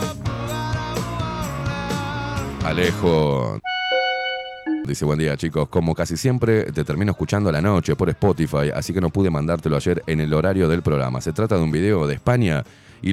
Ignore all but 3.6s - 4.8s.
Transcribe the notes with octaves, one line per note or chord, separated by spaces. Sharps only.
F#5
C5
D#4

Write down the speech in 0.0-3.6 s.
Alejo